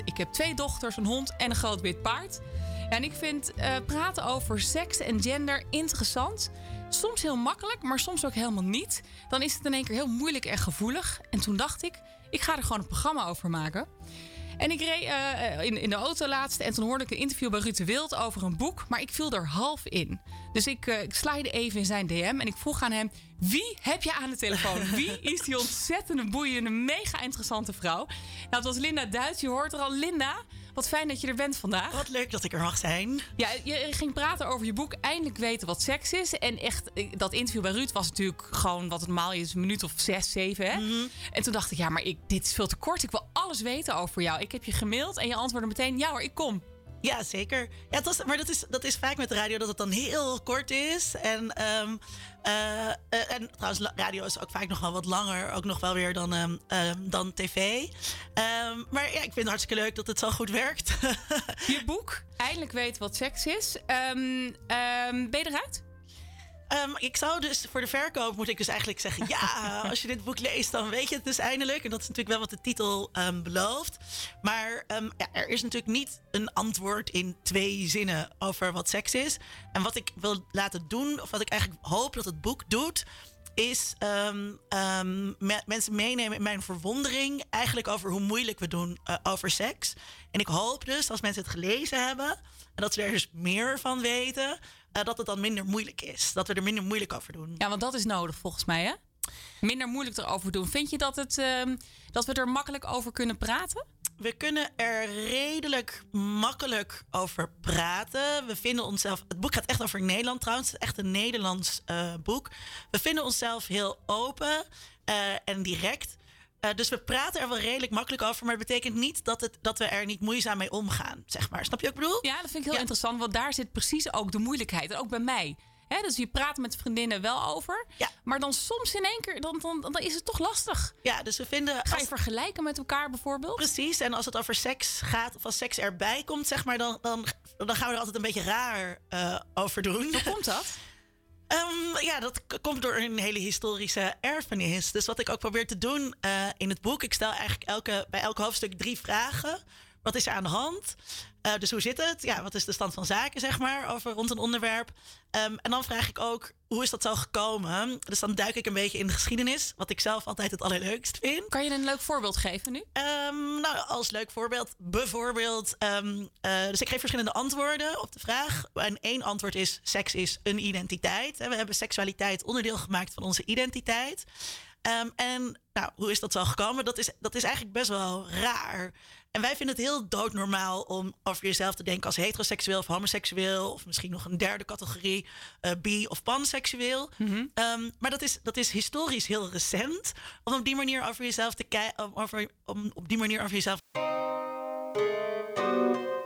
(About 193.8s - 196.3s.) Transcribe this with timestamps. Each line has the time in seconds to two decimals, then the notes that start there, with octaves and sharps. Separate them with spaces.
193.95 C4 D#4
194.95 G#3 A3
195.56 G3 B3 F#4 C5
195.94 C5